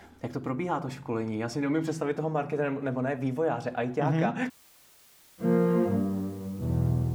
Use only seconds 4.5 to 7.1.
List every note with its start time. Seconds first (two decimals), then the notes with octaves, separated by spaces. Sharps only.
5.40 F3 A#3
5.90 G2
6.58 B1 E2